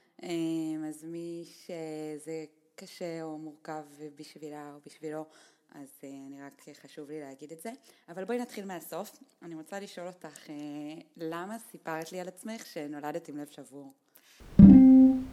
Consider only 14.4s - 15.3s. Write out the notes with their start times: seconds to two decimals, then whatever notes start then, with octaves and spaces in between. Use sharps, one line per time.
14.59 G3
14.64 D4
14.69 C4